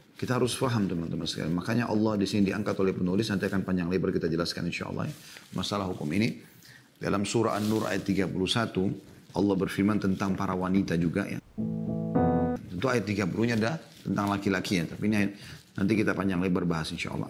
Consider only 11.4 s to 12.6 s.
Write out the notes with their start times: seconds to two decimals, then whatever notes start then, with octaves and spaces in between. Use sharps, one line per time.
11.58 A2 E3
11.87 A2 E3
12.15 F2 C3 E3 B3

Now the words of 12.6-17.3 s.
Tentu ayat 30-nya ada tentang laki-laki ya. Tapi ini nanti kita panjang lebar bahas insya Allah.